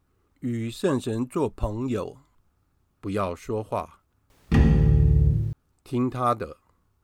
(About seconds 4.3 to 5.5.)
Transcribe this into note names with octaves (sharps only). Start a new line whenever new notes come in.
A1 D2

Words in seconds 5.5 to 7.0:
听他的。